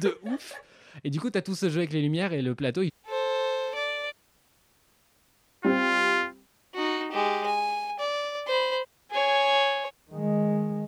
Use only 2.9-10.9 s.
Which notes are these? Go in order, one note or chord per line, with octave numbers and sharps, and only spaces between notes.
A4 C5
D5
G3 C4 F4
D#4 F#4
G#3 G4
G#5
D5
C5 B5
G#4 C#5
D#3 G#3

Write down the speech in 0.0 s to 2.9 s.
de ouf. Et du coup, tu as tout ce jeu avec les lumières et le plateau, il